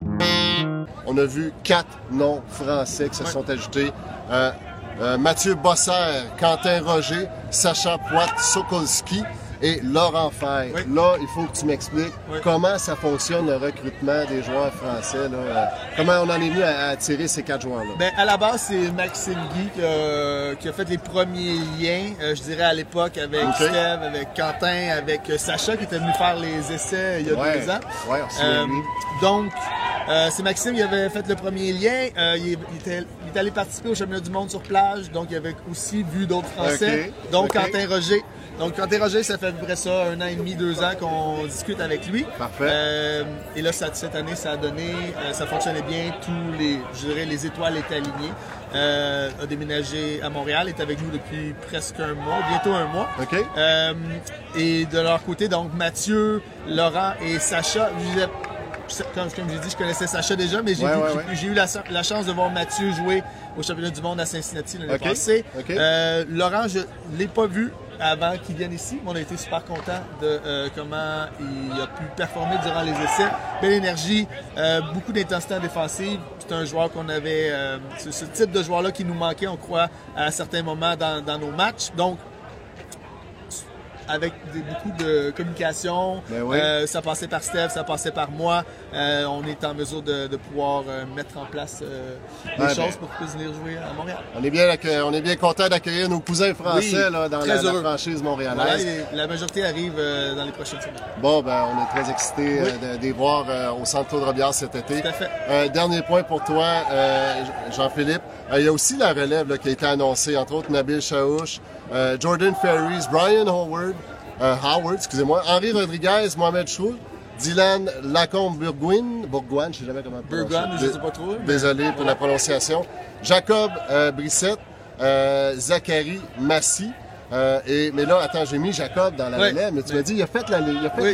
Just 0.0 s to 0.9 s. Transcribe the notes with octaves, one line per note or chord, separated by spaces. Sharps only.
E2 G#2
F3
D#3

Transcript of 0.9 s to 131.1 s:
on a vu quatre noms français qui se Ouais. sont ajoutés. Euh, euh, Mathieu Bosser, Quentin Roger, Sacha Poit, Sokolski et Laurent Fay. Oui. Là, il faut que tu m'expliques Oui. comment ça fonctionne le recrutement des joueurs français. Là, Euh, comment on en est venu à, à attirer ces quatre joueurs-là? Ben, à la base, c'est Maxime Guy qui a, qui a fait les premiers liens, euh, je dirais à l'époque, avec. Steve, avec Quentin, avec euh, Sacha qui était venu faire les essais il y a Ouais. deux ans. Ouais, on Euh, donc, euh, c'est Maxime qui avait fait le premier lien. Euh, il, est- il était, il allé participer au championnat du monde sur plage, donc il avait aussi vu d'autres Français, Ok. dont Ok. Quentin Roger. Donc, Quentin Roger, ça fait à peu près ça, un an et demi, deux ans qu'on discute avec lui. Parfait. Euh, et là, ça- cette année, ça a donné, euh, ça fonctionnait bien. Tous les, je dirais, les étoiles étaient alignées. Euh, a déménagé à Montréal, est avec nous depuis presque un mois, bientôt un mois. OK? Euh, et de leur côté, donc Mathieu, Laurent et Sacha, comme, comme j'ai dit, je connaissais Sacha déjà, mais j'ai Ouais, ouais, ouais. eu la, la chance de voir Mathieu jouer au championnat du monde à Cincinnati l'année Ok, passée. ok. Euh, Laurent, je ne l'ai pas vu avant qu'il vienne ici, on a été super content de euh, comment il a pu performer durant les essais. Belle énergie, euh, beaucoup d'intensité en défensive. C'est un joueur qu'on avait, euh, c'est ce type de joueur-là qui nous manquait, on croit, à certains moments dans, dans nos matchs. Donc, avec des- beaucoup de communication. Ben oui. Euh, ça passait par Steph, ça passait par moi. Euh, on est en mesure de, de pouvoir euh, mettre en place des Ouais, choses ben. pour qu'ils puissent venir jouer à Montréal. On est bien, on est bien content d'accueillir nos cousins français Oui, là, dans la, la franchise montréalaise. la majorité arrive dans les prochaines semaines. Bon, ben, on est très excités Oui. de, de les voir au Centre Claude Robillard cet été. Tout à fait. Dernier point pour toi, Jean-Philippe. Il y a aussi la relève là, qui a été annoncée, entre autres Nabil Chaouch, Jordan Ferries, Brian Howard, euh, Howard, excusez-moi, Henri Rodriguez, Mohamed Chroul, Dylan Lacombe-Bourgoin, Bourgoin, je sais jamais comment. Bourgoin, je Dé- sais pas trop, mais- Désolé pour la prononciation. Jacob euh, Brissette, euh, Zachary Massy. euh, et, mais là, attends, j'ai mis Jacob dans la relève, mais tu m'as dit, il a fait a Oui.